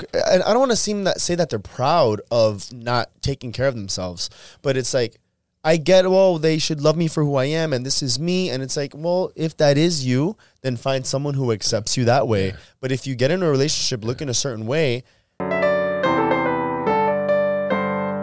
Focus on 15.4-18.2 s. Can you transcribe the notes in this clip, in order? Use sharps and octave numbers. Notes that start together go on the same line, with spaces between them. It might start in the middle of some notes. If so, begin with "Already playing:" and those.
Already playing: F#2 D3
E5
D5
E2 C3 E3 C5
A4
C5
B4
G2 D3 A4
D5
D5
G2 D3 C5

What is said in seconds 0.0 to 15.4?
And I don't want to seem that say that they're proud of not taking care of themselves, but it's like I get. Well, they should love me for who I am, and this is me. And it's like, well, if that is you, then find someone who accepts you that way. But if you get in a relationship looking a certain way,